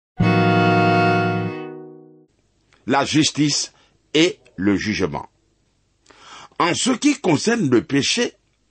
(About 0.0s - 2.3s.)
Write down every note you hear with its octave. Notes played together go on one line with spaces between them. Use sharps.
A2 D#3 F3 F#3 B3 F#4 F5